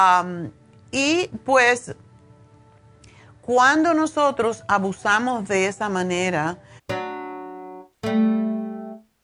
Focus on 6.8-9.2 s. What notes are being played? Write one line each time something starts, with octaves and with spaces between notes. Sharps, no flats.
F#3 D4
G3 A3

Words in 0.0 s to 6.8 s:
y pues cuando nosotros abusamos de esa manera